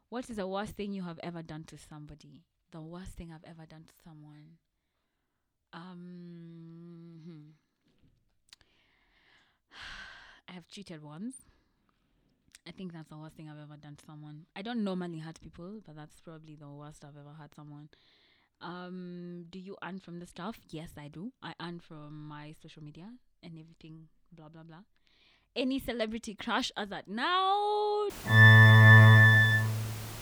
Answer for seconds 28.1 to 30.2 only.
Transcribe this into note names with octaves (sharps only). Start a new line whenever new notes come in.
A2 A6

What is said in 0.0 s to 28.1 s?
What is the worst thing you have ever done to somebody? The worst thing I've ever done to someone. Um hmm. I have cheated once. I think that's the worst thing I've ever done to someone. I don't normally hurt people, but that's probably the worst I've ever hurt someone. Um, do you earn from the stuff? Yes, I do. I earn from my social media and everything, blah blah blah. Any celebrity crush as at now?